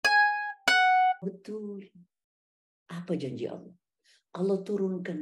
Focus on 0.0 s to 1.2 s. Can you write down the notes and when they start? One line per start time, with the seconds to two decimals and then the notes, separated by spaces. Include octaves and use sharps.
0.05 G#5
0.68 F#5